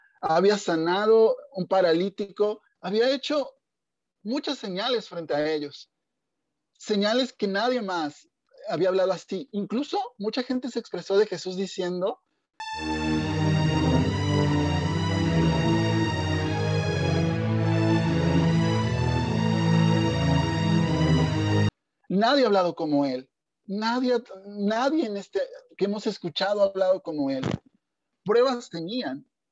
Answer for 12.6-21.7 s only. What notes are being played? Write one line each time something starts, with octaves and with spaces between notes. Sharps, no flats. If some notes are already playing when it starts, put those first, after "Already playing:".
Already playing: A5
D#2 D#3
G2 D#3 A#5
E2 C3 D#3
G2 D3 B5
F2 D3 A#5
G2 E3 B5
D#2 C#3 E3 A#5
A2 E3
F#2 D#3
G#2 D#3 G#5
F#2 C#3 E3
A2 E3
A2 E3 A5
F2 C#3 E3 A#5
A2 E3 B5
E2 B2 A5
A2 E3 A#5
A2 E3 A#5
E2 C#3 E3
G#2 E3
E2 C3 D#3 B5
G#2 D#3 A#5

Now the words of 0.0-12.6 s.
había sanado un paralítico, había hecho muchas señales frente a ellos. Señales que nadie más había hablado así. Incluso mucha gente se expresó de Jesús diciendo,